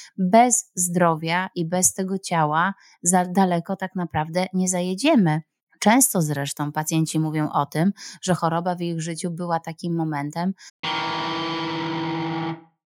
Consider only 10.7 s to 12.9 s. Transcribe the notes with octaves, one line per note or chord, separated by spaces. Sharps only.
D#3 E3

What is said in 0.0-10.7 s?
Bez zdrowia i bez tego ciała za daleko tak naprawdę nie zajedziemy. Często zresztą pacjenci mówią o tym, że choroba w ich życiu była takim momentem,